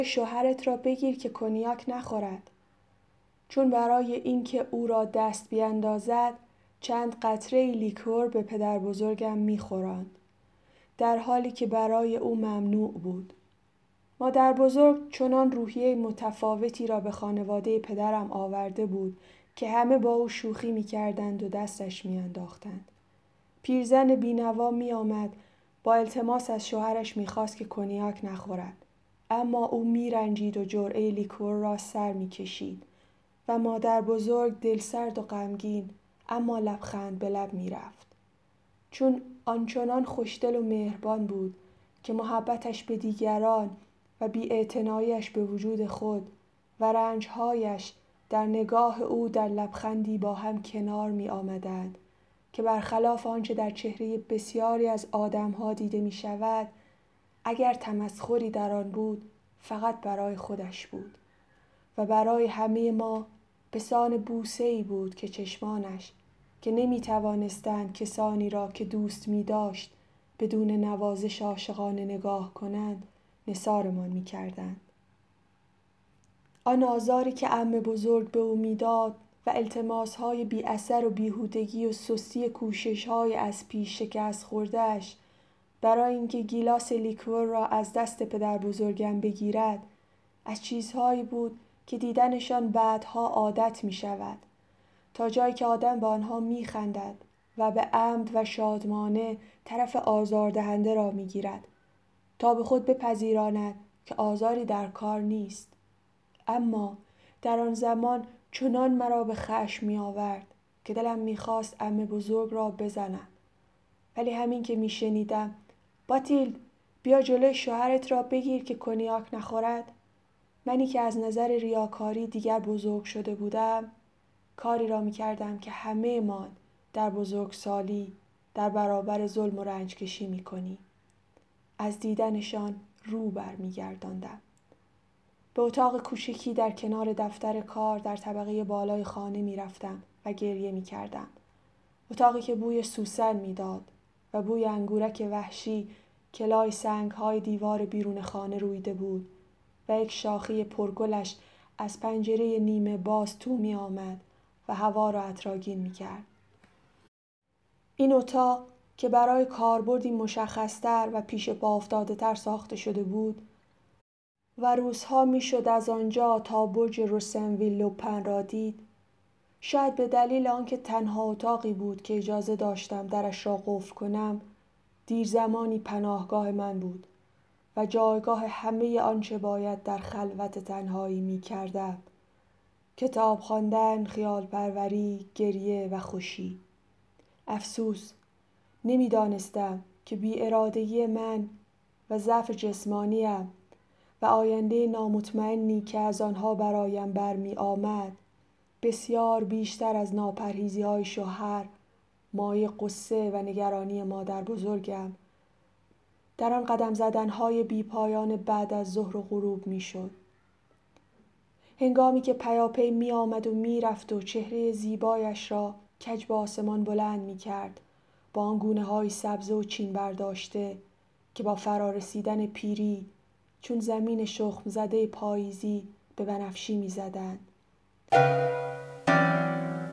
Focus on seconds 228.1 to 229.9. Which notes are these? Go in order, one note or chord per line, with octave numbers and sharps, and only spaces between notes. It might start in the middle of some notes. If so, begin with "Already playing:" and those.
C#3 B4 D#5 F5 G5
E3 F#3 C4 C#4 D5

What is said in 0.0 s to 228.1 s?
شوهرت را بگیر که کنیاک نخورد چون برای اینکه او را دست بیاندازد چند قطره لیکور به پدر بزرگم میخوراند در حالی که برای او ممنوع بود مادر بزرگ چنان روحیه متفاوتی را به خانواده پدرم آورده بود که همه با او شوخی می کردند و دستش می انداختند. پیرزن بینوا می آمد با التماس از شوهرش می خواست که کنیاک نخورد. اما او می رنجید و جرعه لیکور را سر می کشید و مادر بزرگ دلسرد و غمگین اما لبخند به لب می رفت. چون آنچنان خوشدل و مهربان بود که محبتش به دیگران و بیاعتناییش به وجود خود و رنجهایش در نگاه او در لبخندی با هم کنار می آمدند که برخلاف آنچه در چهره بسیاری از آدمها دیده می شود اگر تمسخری در آن بود فقط برای خودش بود و برای همه ما به سان بوسه ای بود که چشمانش که نمی توانستند کسانی را که دوست می داشت بدون نوازش عاشقانه نگاه کنند نثارمان می کردند. آن آزاری که ام بزرگ به او می‌داد و التماس های بی اثر و بیهودگی و سستی کوشش های از پیش شکست خوردهش برای اینکه گیلاس لیکور را از دست پدر بزرگم بگیرد از چیزهایی بود که دیدنشان بعدها عادت می شود تا جایی که آدم به آنها می خندد و به عمد و شادمانه طرف آزاردهنده را می گیرد تا به خود بپذیراند که آزاری در کار نیست. اما در آن زمان چنان مرا به خشم می آورد که دلم می‌خواست امه بزرگ را بزنم. ولی همین که میشنیدم باتیلد بیا جلوی شوهرت را بگیر که کنیاک نخورد. منی که از نظر ریاکاری دیگر بزرگ شده بودم کاری را می‌کردم که همه ما در بزرگسالی در برابر ظلم و رنج کشی از دیدنشان رو برمیگرداندم. به اتاق کوچکی در کنار دفتر کار در طبقه بالای خانه می‌رفتم و گریه می‌کردم. اتاقی که بوی سوسن می‌داد و بوی انگورک وحشی که لای سنگ های دیوار بیرون خانه رویده بود. یک شاخی پرگلش از پنجره نیمه باز تو می آمد و هوا را اطراگین می کرد. این اتاق که برای کاربردی مشخصتر و پیش پا افتاده تر ساخته شده بود و روزها می‌شد از آنجا تا برج روسنویل لوپن را دید شاید به دلیل آنکه تنها اتاقی بود که اجازه داشتم درش را قفل کنم دیر زمانی پناهگاه من بود و جایگاه همه آنچه باید در خلوت تنهایی می کردم. کتاب خواندن، خیال پروری، گریه و خوشی. افسوس نمی‌دانستم که بی ارادگی من و ضعف جسمانیم و آینده نامطمئنی که از آنها برایم برمی آمد بسیار بیشتر از ناپرهیزی های شوهر مایه قصه و نگرانی مادر بزرگم در آن قدم زدنهای بی پایان بعد از ظهر و غروب می شد. هنگامی که پیاپی می آمد و می رفت و چهره زیبایش را کج به آسمان بلند می کرد با آن گونه های سبز و چین برداشته که با فرارسیدن پیری چون زمین شخم زده پاییزی به بنفشی می زدن.